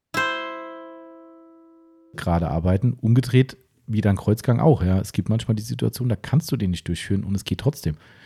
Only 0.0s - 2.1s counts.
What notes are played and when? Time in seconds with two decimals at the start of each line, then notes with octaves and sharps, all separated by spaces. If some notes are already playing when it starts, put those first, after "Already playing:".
0.14 E4 C5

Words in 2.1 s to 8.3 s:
gerade arbeiten. Umgedreht wieder ein Kreuzgang auch, ja. Es gibt manchmal die Situation, da kannst du den nicht durchführen und es geht trotzdem.